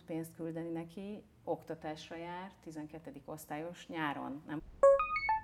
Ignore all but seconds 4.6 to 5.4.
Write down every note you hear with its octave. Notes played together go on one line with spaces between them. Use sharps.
C#5
D#6
C#7
A5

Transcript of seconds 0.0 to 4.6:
pénzt küldeni neki, oktatásra jár, 12. osztályos, nyáron nem